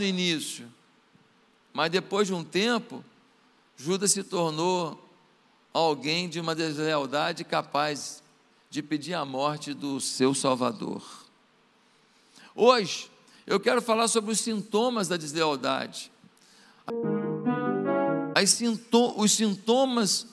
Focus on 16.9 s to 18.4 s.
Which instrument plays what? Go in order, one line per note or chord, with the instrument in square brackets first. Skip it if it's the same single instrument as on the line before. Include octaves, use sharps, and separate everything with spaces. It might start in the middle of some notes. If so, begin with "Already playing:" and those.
Already playing: [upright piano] A#3
[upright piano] D#3 [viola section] G#3
[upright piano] D#3
[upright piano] D3 [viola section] B3
[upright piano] G3
[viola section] C#4 [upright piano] E4
[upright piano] D#3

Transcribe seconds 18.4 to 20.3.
os sintomas